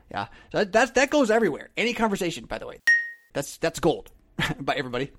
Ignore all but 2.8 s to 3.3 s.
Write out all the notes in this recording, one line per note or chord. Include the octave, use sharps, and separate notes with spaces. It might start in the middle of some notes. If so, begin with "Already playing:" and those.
A#6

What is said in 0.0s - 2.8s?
Yeah. So that, that, goes everywhere. Any conversation, by the way.